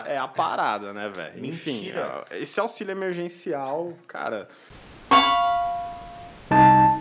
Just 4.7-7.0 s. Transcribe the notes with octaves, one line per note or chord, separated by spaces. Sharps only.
F5 B5 C#6
C2 D#4 A5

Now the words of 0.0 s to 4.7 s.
pa- é a parada, né, velho? Enfim, é, esse auxílio emergencial, cara,